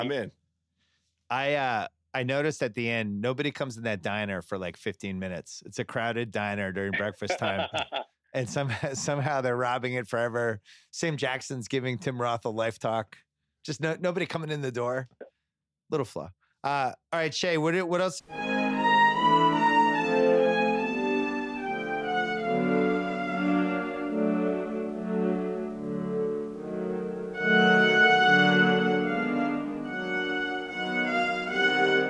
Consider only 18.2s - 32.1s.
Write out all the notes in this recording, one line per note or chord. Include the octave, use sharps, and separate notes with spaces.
D#3 G#3 C4 G#5
A#5
E3 A3 D4 B5
A#5
F3 A3 C4 A5
G#5
G3 B3 D4 A5
D3 F3 A3 G5
F#5
D3 F#3 B3 D4 F5
F#3 A#3 D4
F#3 A3 D4
F#3 A3 D4
D3 F#3 A3
D#3 F#3 A3
D#3 F#3 A3 F#5
D3 F#3 A#3 D4
D#3 G#3 B3 D4 F5
F#3 A#3 D4 F#5
D#3 F#3 B3 F#5
F5
D#3 G3 C4 F#5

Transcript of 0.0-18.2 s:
I'm in. I uh I noticed at the end nobody comes in that diner for like 15 minutes. It's a crowded diner during breakfast time. and somehow somehow they're robbing it forever. Sam Jackson's giving Tim Roth a life talk. Just no, nobody coming in the door. Little flaw. Uh, all right, Shea. What what else?